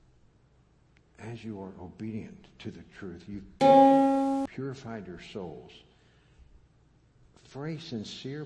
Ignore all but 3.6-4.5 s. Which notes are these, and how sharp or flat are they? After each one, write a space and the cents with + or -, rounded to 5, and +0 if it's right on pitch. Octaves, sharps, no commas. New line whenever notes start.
C#4 -30